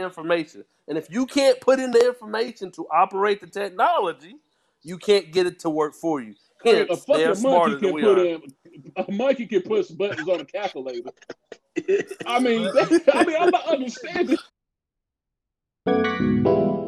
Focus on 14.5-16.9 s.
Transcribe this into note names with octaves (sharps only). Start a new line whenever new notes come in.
F#2 A3 B3 F#5 D6 G#6
C#6 D6 F#6 G#6 A#6 B6
D2 G#2 B2
E3 G3 G#3 B3 E4 F4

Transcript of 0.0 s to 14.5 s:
information. And if you can't put in the information to operate the technology, you can't get it to work for you. Hence, they are smarter than we put are. in a monkey can push buttons on a calculator. I mean, I mean, I'm not understanding.